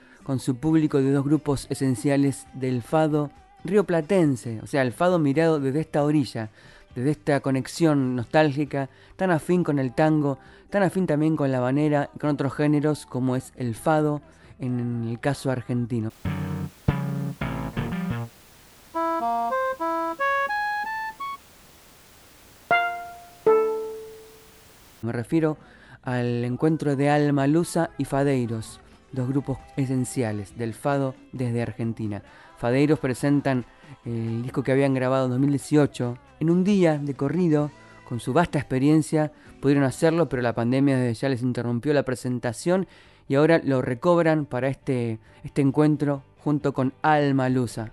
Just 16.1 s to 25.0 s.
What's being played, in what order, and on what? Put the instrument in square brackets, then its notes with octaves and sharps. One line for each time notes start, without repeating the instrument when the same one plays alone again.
[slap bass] F#2 D3 D#3
C#3 F3 G3
A1 C3
D#1 A#2 D3 F3
F3 G3
A#2
[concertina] E4
A#3
C5
E4
C#5
G#5
A5
C#6
[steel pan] F5
A4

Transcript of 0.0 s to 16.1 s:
con su público de dos grupos esenciales del fado rioplatense, o sea, el fado mirado desde esta orilla, desde esta conexión nostálgica, tan afín con el tango, tan afín también con la banera y con otros géneros como es el fado en el caso argentino.